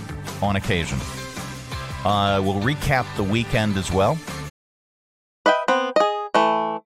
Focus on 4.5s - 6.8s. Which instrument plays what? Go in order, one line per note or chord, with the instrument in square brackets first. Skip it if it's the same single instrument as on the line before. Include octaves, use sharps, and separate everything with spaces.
[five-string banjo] B4 D#5 E5 G5
B3 C4
G#4 D#5
E3 A3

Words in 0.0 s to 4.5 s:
on occasion. Uh, we'll recap the weekend as well.